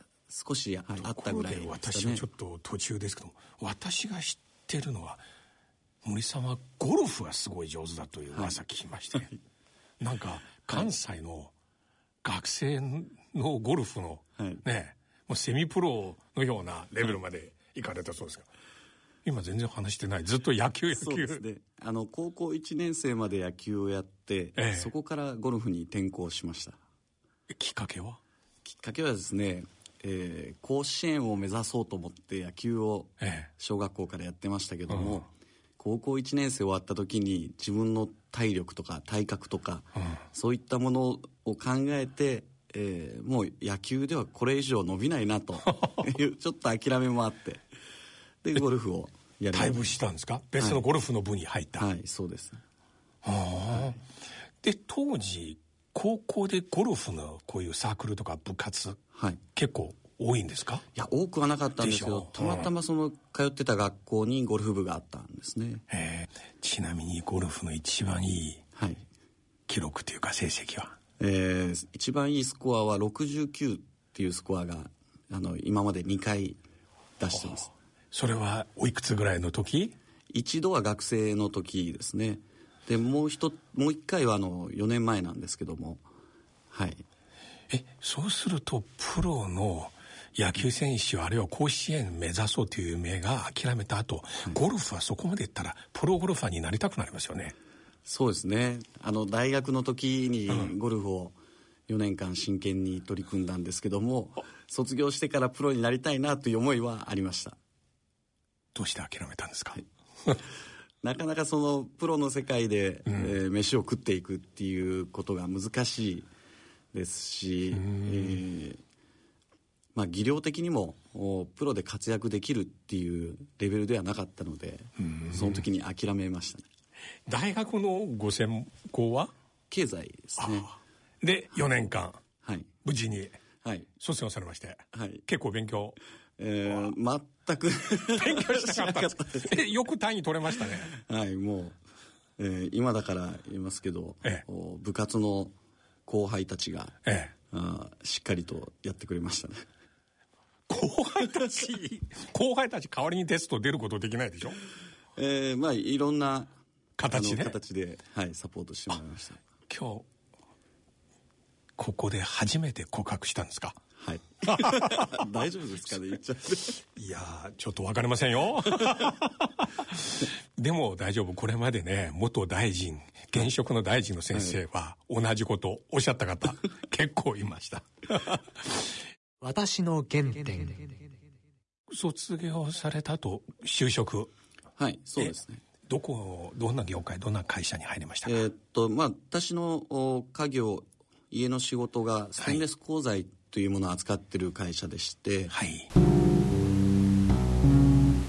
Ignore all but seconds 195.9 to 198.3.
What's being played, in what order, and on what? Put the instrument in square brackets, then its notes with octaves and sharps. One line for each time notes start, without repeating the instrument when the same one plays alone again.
[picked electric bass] C2 [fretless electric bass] D3 F3 F#3
[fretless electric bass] G2
[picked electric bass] B1
[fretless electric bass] C#3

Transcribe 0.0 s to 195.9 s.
少しあったぐらい、ね、私はちょっと途中ですけど私が知ってるのは森さんはゴルフがすごい上手だという噂聞きまして、はい、なんか関西の学生のゴルフの、はい、ねもうセミプロのようなレベルまで行かれたそうですが、今全然話してない。ずっと野球野球。そうですね。あの、高校1年生まで野球をやって、ええそこからゴルフに転向しました。きっかけは？きっかけはですね、えー甲子園を目指そうと思って野球をええ小学校からやってましたけども、高校1年生終わった時に自分の体力とか体格とか、そういったものを考えて、えーもう野球ではこれ以上伸びないなと。いうちょっと諦めもあって。でゴルフをやり退部したんですか？別のゴルフの部に入った。はいそうです。はあ。で、当時、高校でゴルフのこういうサークルとか部活、はい。結構多いんですか？いや多くはなかったんですけどたまたまその通ってた学校にゴルフ部があったんですね。えーちなみにゴルフの一番いいはい。記録というか成績は？えー一番いいスコアは69っ ていうスコアが あの今まで2回 出してます。それはおいくつぐらいの時？一度は学生の時ですね。でもう一もう一回はあの4年前なんですけども。はい。え、そうするとプロの野球選手あるいは甲子園目指そうという夢が諦めた後、ゴルフはそこまでいったらプロゴルファーになりたくなりますよね。そうですね。あの大学の時にゴルフを 4年間真剣に取り組んだんですけども 卒業してからプロになりたいなという思いはありました。どうして諦めたんですか、なかなかそのプロの世界で、えー飯を食っていくっていうことが難しいですし、えーまあ、技量的にもおプロで活躍できるっていうレベルではなかったので、その時に諦めましたね大学のご専攻は？経済ですね。で、4年間、はい。無事にはい、卒業されまして、はい。結構勉強。えー全く。勉強しなかった。よく単位取れましたね。はいもう、えー今だから言いますけど、ええ。お部活の後輩たちが、ええ。あーしっかりとやってくれましたね。後輩たち、後輩たち代わりにテスト出ることできないでしょ？えー、まあいろんな形で形で、はい、サポートしてもらいました。今日、ここで初めて告白したんですか？はい。大丈夫ですかね？言っちゃって。いやー、ちょっとわかりませんよ。でも大丈夫。これまでね、元大臣、現職の大臣の先生は同じことおっしゃった方、結構いました。私の原点。卒業された後、就職。はいそうですね。えどこ、どんな業界、どんな会社に入りましたか、えーっとまあ私のお家業家の仕事がステンレス鋼材というものを扱ってる会社でして、はい。